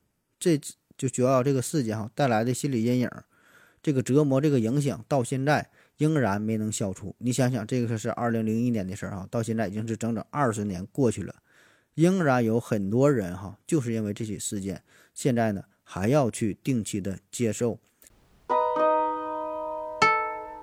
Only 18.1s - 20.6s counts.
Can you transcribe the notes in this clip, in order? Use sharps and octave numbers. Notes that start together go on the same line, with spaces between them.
B4 D#5 A#5
D#4 D#5
A4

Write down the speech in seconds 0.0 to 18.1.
这就主要这个事件哈带来的心理阴影，这个折磨，这个影响到现在仍然没能消除。你想想，这个是二零零一年的事儿哈，到现在已经是整整二十年过去了，仍然有很多人哈，就是因为这起事件，现在呢还要去定期的接受。